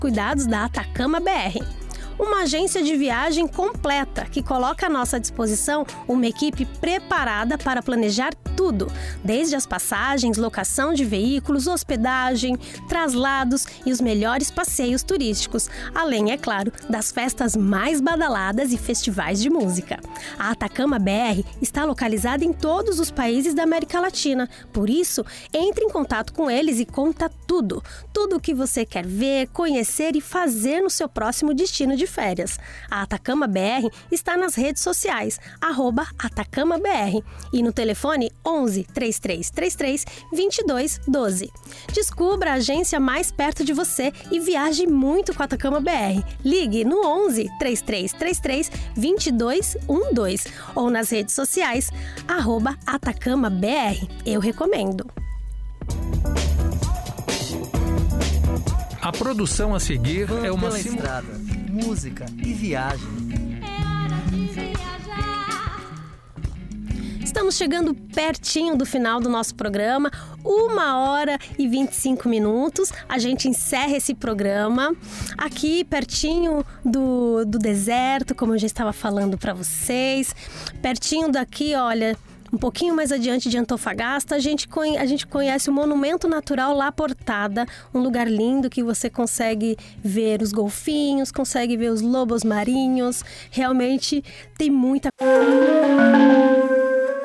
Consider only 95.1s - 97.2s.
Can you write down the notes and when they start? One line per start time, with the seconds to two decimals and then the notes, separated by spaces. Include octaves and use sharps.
95.20 C4 C5
95.36 A#4
95.41 C#4
95.52 C5
95.61 D#4
95.68 D#5
95.83 C#4 C#5
95.98 A#3
96.14 C#4 C5
96.29 C4
97.08 C#5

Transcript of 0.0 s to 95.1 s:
cuidados da Atacama BR. Uma agência de viagem completa que coloca à nossa disposição uma equipe preparada para planejar tudo, desde as passagens, locação de veículos, hospedagem, traslados e os melhores passeios turísticos, além, é claro, das festas mais badaladas e festivais de música. A Atacama BR está localizada em todos os países da América Latina, por isso, entre em contato com eles e conta tudo, tudo o que você quer ver, conhecer e fazer no seu próximo destino de férias. A Atacama BR está nas redes sociais, AtacamaBR e no telefone 11 3333 2212. Descubra a agência mais perto de você e viaje muito com a Atacama BR. Ligue no 11 3333 2212 ou nas redes sociais, arroba AtacamaBR. Eu recomendo. A produção a seguir Van é uma pela simu- estrada. Música e viagem. É hora de viajar. Estamos chegando pertinho do final do nosso programa, uma hora e 25 minutos. A gente encerra esse programa aqui pertinho do, do deserto, como eu já estava falando para vocês. Pertinho daqui, olha, Um pouquinho mais adiante de Antofagasta, a gente, a gente conhece o Monumento Natural La Portada, um lugar lindo que você consegue ver os golfinhos, consegue ver os lobos marinhos. Realmente tem muita